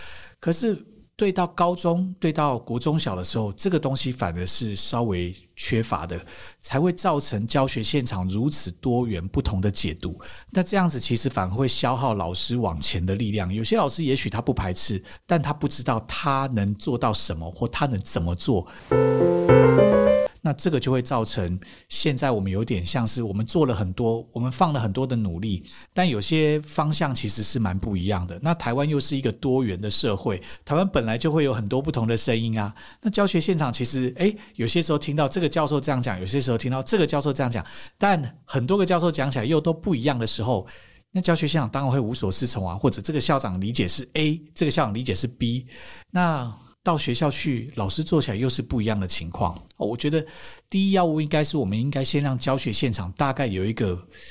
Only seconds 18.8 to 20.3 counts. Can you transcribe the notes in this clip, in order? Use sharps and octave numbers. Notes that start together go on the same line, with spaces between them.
C3 A4 B4
F3
C3 A4 B4
A#4 C5
G#3 C5 D5
B4 C#5
C5 D5